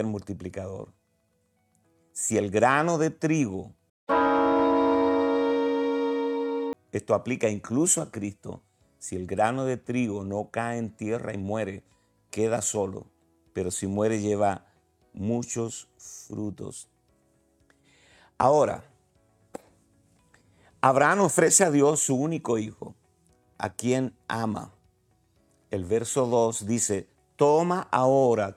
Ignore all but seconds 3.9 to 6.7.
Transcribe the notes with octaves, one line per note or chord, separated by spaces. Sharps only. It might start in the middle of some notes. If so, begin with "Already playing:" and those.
C#4 D#4 E4 A#4